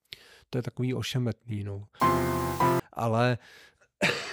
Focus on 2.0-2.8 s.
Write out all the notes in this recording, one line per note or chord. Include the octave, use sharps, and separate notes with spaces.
E2 C3 F3 C6
C3 F3 B5